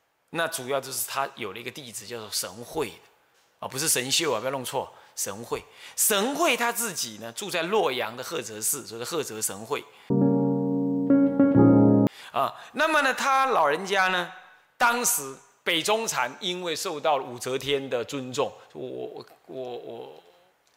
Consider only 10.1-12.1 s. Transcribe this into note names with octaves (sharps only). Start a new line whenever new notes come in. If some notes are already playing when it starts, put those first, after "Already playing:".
Already playing: C#3 G3 A#3
C#4
C#4
C#4
A#2 F3 G#3 C#4 D#4 G#4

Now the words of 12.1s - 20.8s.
啊。那么呢，他老人家呢，当时北中禅因为受到武则天的尊重，我我我我